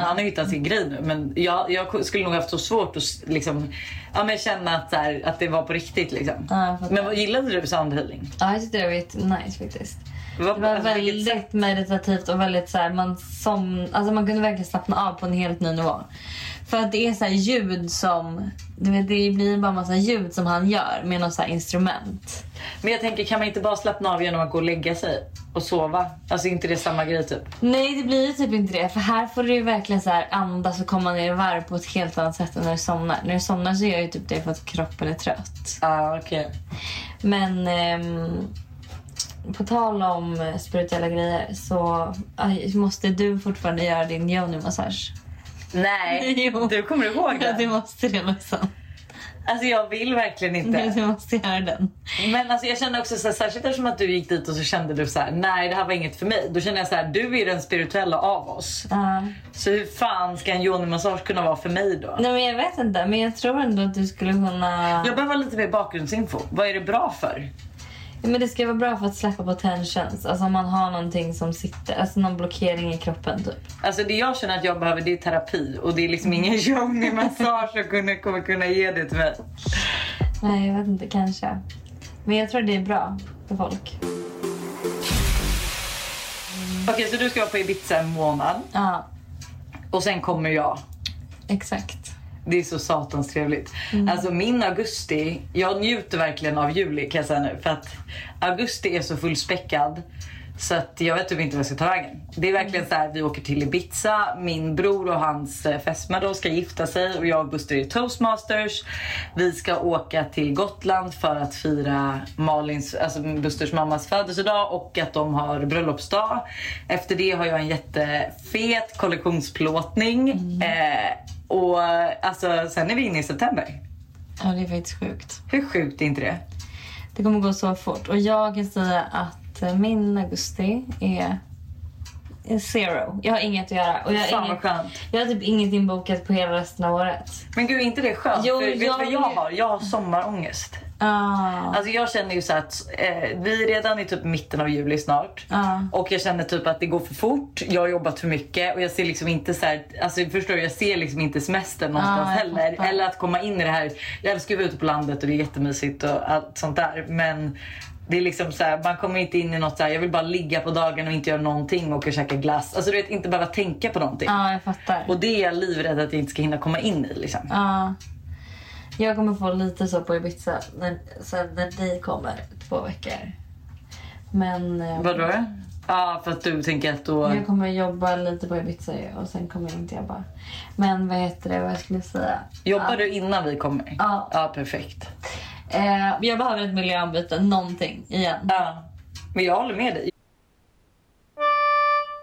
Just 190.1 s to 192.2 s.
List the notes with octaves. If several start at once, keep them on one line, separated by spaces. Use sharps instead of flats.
D5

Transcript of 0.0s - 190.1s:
Han har hittat sin grej nu. Men jag, jag skulle nog haft så svårt att liksom, ja, men känna att, här, att det var på riktigt. Liksom. Fattar. men vad, gillade du sound healing? Ja, jag tyckte det var jättenice faktiskt. Vad- Det var alltså, vilket sätt? väldigt meditativt och väldigt så här, man som, alltså man kunde verkligen slappna av på en helt ny nivå. För att det är så här ljud som, du vet det blir bara massa ljud som han gör med något så instrument. Men jag tänker, kan man inte bara slappna av genom att gå och lägga sig och sova? Alltså inte det samma grej typ? Nej det blir ju typ inte det för här får du ju verkligen så här andas och komma ner i varv på ett helt annat sätt än när du somnar. När du somnar så gör ju typ det för att kroppen är trött. Ja, ah, okej. Men ehm, på tal om spirituella grejer så måste du fortfarande göra din yoni-massage. Nej, Jo. du kommer ihåg Ja, du måste det liksom. Alltså jag vill verkligen Nej, inte. Du måste göra den. Men alltså jag känner också så här, särskilt eftersom att du gick dit och så kände du så här: nej det här var inget för mig. Då känner jag så här, du är den spirituella av oss. Ja. Så hur fan ska en yoni-massage kunna vara för mig då? Nej men jag vet inte, men jag tror ändå att du skulle kunna... Jag behöver lite mer bakgrundsinfo. Vad är det bra för? Men det ska vara bra för att släppa på tensions. Alltså om man har någonting som sitter, alltså någon blockering i kroppen typ. Alltså det jag känner att jag behöver det är terapi och det är liksom ingen yoni-massage som kunna, kommer kunna ge det till mig. Nej, jag vet inte, kanske. Men jag tror det är bra för folk. Okej, så du ska vara på Ibiza en månad Ja, och sen kommer jag. exakt. Det är så satans trevligt. Alltså min augusti, jag njuter verkligen av juli kan jag säga nu. För att augusti är så fullspäckad. Så att jag vet typ inte vad jag ska ta vägen. Det är verkligen så här, vi åker till Ibiza, min bror och hans eh, fästmö då ska gifta sig och jag och Buster är toastmasters. Vi ska åka till Gotland för att fira Malins, alltså Busters mammas födelsedag och att de har bröllopsdag. Efter det har jag en jättefet kollektionsplåtning. Eh, och alltså sen är vi inne i september. Ja, det är faktiskt sjukt. Hur sjukt är inte det? Det kommer gå så fort. Och jag kan säga att eh, min augusti är zero. Jag har inget att göra. Och jag, Fan inget, skönt. jag har typ ingenting bokat på hela resten av året. Men gud, är inte det skönt? Jo, För vet du jag- vad jag har? Jag har sommarångest. Ah. Alltså jag känner ju så att eh, vi är redan i typ mitten av juli snart. Ja. Och jag känner typ att det går för fort. Jag har jobbat för mycket och jag ser liksom inte så här, alltså förstår du, jag ser liksom inte semester någonstans jag heller. Eller att komma in i det här. Jag älskar att vara ute på landet och det är jättemysigt och allt sånt där. Men det är liksom så här, man kommer inte in i något så här, jag vill bara ligga på dagen och inte göra någonting och åka och käka glass. Alltså du vet, inte behöva tänka på någonting. Ja, jag fattar. Och det är jag livrädd att jag inte ska hinna komma in i liksom. Ja. Jag kommer få lite så på Ibiza när, sen när ni kommer två veckor. Men eh, Vadå? Ja, för att du tänker att då... jag kommer jobba lite på Ibiza och sen kommer jag inte jobba. Men vad heter det, vad jag skulle säga? Jobbar Ja. du innan vi kommer? Ja. Ja, perfekt. Eh, jag behöver ett miljöombyte, någonting igen. Ja. Men jag håller med dig.